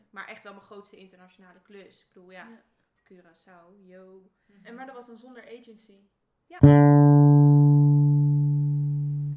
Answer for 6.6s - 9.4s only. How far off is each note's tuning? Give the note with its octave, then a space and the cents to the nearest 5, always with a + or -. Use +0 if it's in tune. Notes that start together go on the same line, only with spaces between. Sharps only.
D3 -20